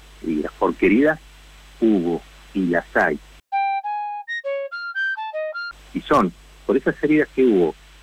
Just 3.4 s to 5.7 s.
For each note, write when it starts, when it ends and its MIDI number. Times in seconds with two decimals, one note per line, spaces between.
3.52 3.78 79
3.83 4.21 80
4.27 4.38 94
4.44 4.66 73
4.71 4.90 89
4.94 5.13 91
5.16 5.30 81
5.33 5.53 75
5.53 5.68 89